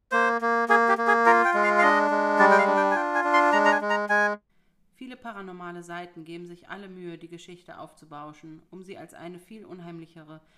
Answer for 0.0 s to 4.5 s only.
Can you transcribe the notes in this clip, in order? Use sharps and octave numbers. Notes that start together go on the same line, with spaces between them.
A#3 C5
A#3
A#3 G#4
G4
A#3
G#4
F4 A#4
G5
G#3
F5
F5
D4 D#5
G#3
G3 D5
G5
F5
D4
G5
G#5
F4 G5
G#5
D4
C6
G#3 A#5
A#5
G#5
G#3
A#5
G#3 G#5